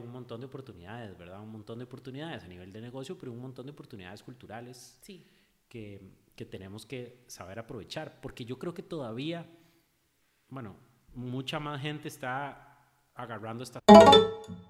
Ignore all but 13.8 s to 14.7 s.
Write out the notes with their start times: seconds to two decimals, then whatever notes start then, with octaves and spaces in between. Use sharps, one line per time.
13.89 G#3
13.95 E4
14.01 A#4
14.07 C#4
14.13 A4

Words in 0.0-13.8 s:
un montón de oportunidades, ¿verdad? Un montón de oportunidades a nivel de negocio, pero un montón de oportunidades culturales sí. que, que tenemos que saber aprovechar, porque yo creo que todavía, bueno, mucha más gente está agarrando esta